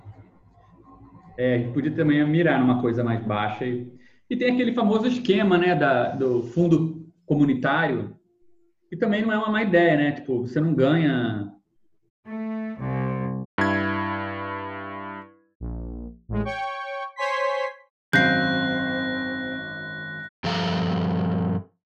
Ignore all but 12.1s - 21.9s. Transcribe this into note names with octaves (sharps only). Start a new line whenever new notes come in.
A3
C2
G2 E4 G#6
A#1
A1 G#3
C#5 G5 C#6
C5 C#5 G#5 C6 B6
G#1 F#2 C4 F5 F#6 G6 A#6 C7
G2 F3 A4 F5 A#5